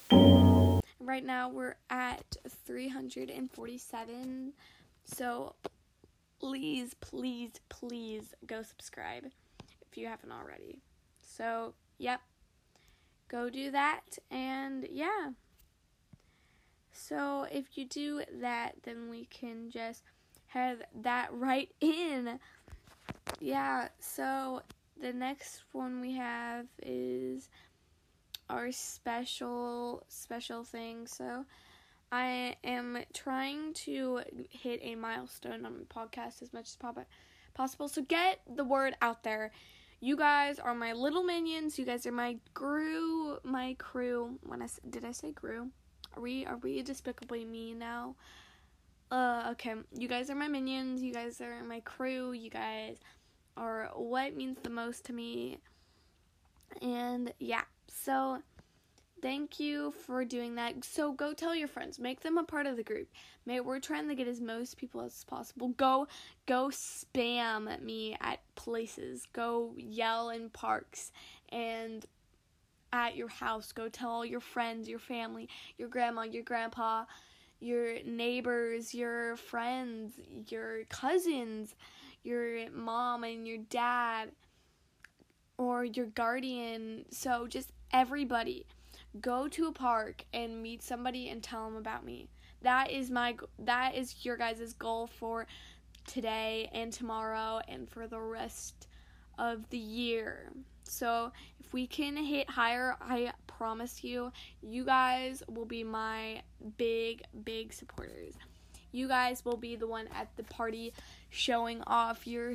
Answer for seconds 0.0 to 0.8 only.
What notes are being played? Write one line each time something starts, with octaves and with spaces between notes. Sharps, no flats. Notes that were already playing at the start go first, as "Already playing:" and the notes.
G1 F#2 G7